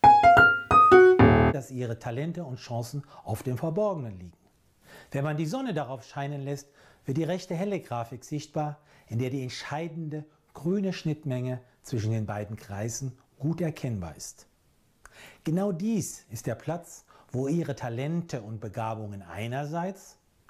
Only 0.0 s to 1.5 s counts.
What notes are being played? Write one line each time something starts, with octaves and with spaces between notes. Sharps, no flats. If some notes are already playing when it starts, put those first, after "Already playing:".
G#5
F5
F6
D#6
F#4
D#1